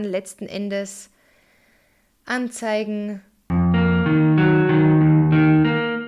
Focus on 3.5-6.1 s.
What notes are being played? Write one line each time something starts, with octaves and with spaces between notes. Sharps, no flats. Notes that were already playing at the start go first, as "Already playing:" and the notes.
Already playing: F2
A#3
D#3
F#3
D#3
D#2
D#3
A#3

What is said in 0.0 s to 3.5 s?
letzten Endes Anzeigen,